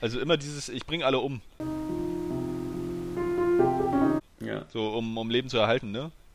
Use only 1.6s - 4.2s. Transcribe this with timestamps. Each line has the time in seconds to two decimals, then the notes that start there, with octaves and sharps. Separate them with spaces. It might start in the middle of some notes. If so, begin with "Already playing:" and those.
Already playing: C3 D#4
1.89 F3
2.30 C3
2.73 F3
3.16 F3 F4
3.38 F4
3.59 C3 G4
3.80 G4
3.93 C#4
4.01 D#3 D#4